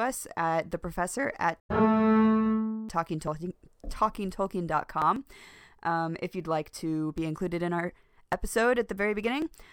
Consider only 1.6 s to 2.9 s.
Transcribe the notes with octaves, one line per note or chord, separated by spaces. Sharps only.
A3